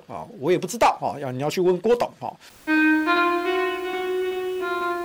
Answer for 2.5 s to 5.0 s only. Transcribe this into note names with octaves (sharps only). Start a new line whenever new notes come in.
D#4
F4
F#4
F#4
F#4
F4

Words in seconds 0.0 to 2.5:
啊，我也不知道啊，要你要去问郭董哈。